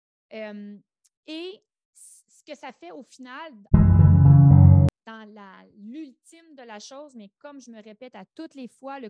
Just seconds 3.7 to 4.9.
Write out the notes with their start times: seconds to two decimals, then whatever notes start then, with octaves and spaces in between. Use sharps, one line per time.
3.73 F#2 E3 G#3
3.99 C#3 E3
4.24 C#3 E3
4.50 F#2 D#3 F#3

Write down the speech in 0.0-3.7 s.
Euh, et ce que ça fait au final,